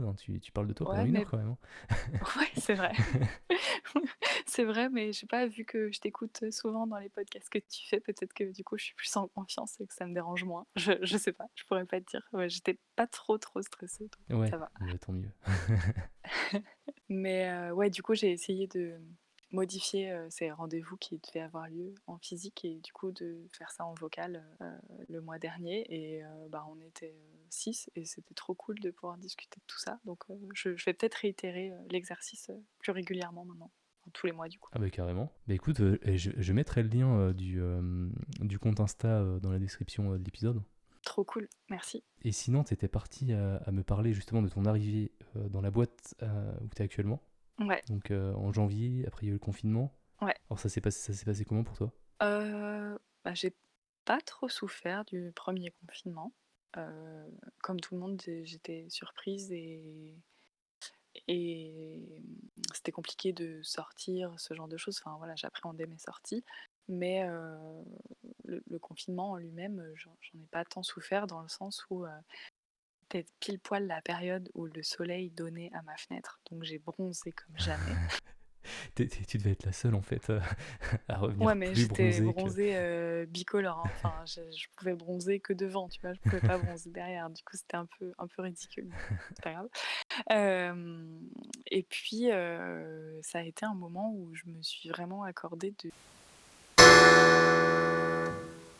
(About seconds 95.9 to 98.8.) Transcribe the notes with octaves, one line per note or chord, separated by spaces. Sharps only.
E2 D3 F4 F#4 E5 C6